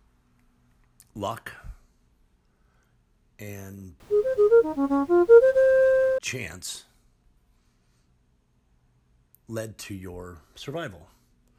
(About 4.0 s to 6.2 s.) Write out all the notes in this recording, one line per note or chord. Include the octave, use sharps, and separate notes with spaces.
G#4
C5
G#4
A#4
D#4
C#4
C#4
F4
A#4
C5
C5